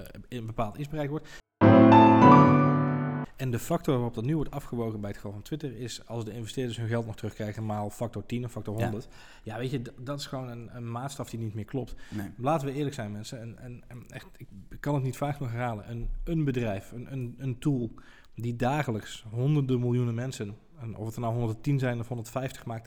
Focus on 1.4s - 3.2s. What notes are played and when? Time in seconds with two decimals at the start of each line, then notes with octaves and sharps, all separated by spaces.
1.61 A2 F#3 C4 E4
1.92 A5
2.22 D3 F#3 B3 B5
2.31 D6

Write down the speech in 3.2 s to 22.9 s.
En de factor waarop dat nu wordt afgewogen bij het geval van Twitter is als de investeerders hun geld nog terugkrijgen, maal factor 10 of factor 100. Ja, ja weet je, dat is gewoon een, een, maatstaf die niet meer klopt. Nee. Laten we eerlijk zijn, mensen. En, en, en echt, ik kan het niet vaak nog herhalen. Een, een bedrijf, een, een, een tool die dagelijks honderden miljoenen mensen en of het er nou 110 zijn of 150 maakt